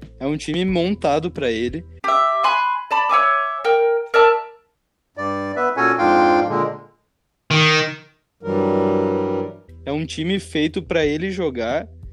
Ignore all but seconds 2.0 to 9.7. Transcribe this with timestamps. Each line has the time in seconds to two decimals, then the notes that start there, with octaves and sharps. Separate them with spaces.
2.04 G4 E5
2.44 G#5 B5 C6 F#6
2.91 D5 A5 B5
3.09 C#5 E5 G#5 D6
3.64 A#4 G5
4.14 A#4 D5 E5 A5
5.17 G2 D5
5.56 B3 B4 E5
5.77 A#2 C#4 F#4 A4 C#5 G#5
5.98 F2 G#2 D4 F4 F5 G5
6.49 A#2 D3 G#3
7.51 D#3
8.43 G2 E3 F#3 G3 A#4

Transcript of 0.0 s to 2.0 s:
É um time montado para ele.